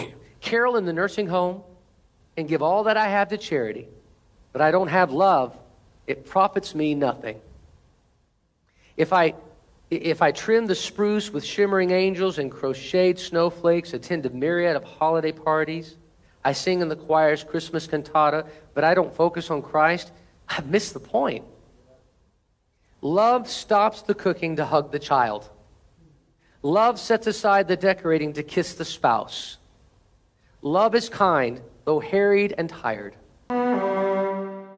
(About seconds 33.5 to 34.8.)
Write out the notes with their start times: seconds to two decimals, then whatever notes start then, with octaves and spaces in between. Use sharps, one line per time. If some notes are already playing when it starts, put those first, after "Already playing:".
Already playing: B3
33.75 G3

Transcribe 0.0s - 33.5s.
carol in the nursing home, and give all that I have to charity, but I don't have love, it profits me nothing. If I, if I trim the spruce with shimmering angels and crocheted snowflakes, attend a myriad of holiday parties, I sing in the choir's Christmas cantata, but I don't focus on Christ, I've missed the point. Love stops the cooking to hug the child. Love sets aside the decorating to kiss the spouse. Love is kind, though harried and tired.